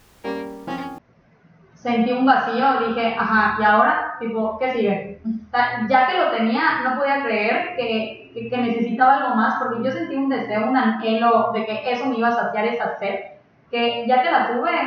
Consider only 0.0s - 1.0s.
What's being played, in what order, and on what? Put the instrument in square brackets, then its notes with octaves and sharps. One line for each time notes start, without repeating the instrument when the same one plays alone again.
[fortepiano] G3 C#4 G4 [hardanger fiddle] A#3
[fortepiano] F3 C4 F4 [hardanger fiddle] C#4